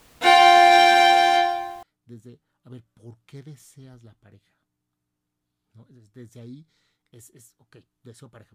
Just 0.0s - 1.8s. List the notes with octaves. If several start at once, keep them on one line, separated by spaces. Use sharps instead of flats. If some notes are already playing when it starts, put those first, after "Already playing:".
F4 G5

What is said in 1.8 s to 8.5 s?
desde, a ver, ¿por qué deseas la pareja? ¿No? Desde ahí es, es ok, deseo pareja.